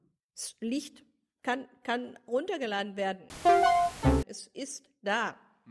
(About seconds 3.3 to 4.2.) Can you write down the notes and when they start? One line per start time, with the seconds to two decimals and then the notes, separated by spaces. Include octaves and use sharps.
3.45 F4 G4 F5
3.63 F#5 C6
4.03 C#2 C3 C#4 A4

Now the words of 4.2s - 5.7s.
Es ist da.